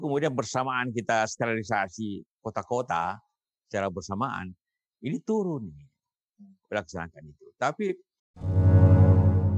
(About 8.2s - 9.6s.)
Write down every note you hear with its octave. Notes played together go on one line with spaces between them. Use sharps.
G#1 F#2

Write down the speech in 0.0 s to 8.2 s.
kemudian bersamaan kita sterilisasi kota-kota secara bersamaan, ini turun ini. Melaksanakan itu. Tapi